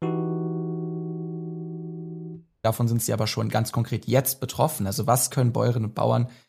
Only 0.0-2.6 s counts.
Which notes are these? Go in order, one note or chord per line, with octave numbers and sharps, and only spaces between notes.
E3 D#4 F#4 G4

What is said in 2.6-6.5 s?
Davon sind sie aber schon ganz konkret jetzt betroffen. Also was können Bäuerinnen und Bauern